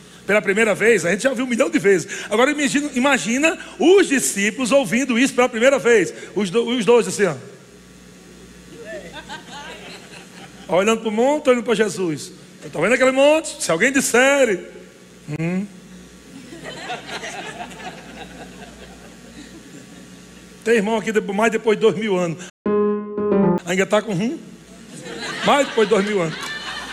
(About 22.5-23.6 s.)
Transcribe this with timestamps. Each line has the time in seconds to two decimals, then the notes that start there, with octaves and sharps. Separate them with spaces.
22.66 G#3
23.18 G#3
23.32 G3
23.43 F3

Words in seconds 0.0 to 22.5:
pela primeira vez. A gente já ouviu um milhão de vezes. Agora imagina, imagina os discípulos ouvindo isso pela primeira vez. Os, do, os dois assim, ó. Olhando para o monte, olhando para Jesus. Estou vendo aquele monte? Se alguém disser, hum, Tem irmão aqui mais depois de dois mil anos.